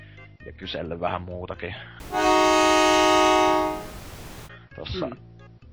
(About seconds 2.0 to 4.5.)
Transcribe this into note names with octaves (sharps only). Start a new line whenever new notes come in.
D#4 F#4 G#4